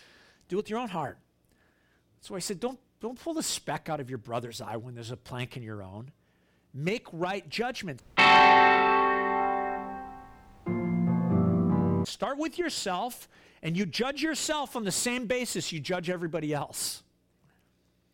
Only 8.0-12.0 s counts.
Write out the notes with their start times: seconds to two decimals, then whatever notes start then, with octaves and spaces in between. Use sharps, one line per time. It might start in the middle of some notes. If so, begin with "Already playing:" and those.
8.18 G3 C4 F#4 A4
10.66 A2 F3 A#3 F4
11.07 B2
11.29 G2 G3 A#3 D4 E4
11.69 C#2 B5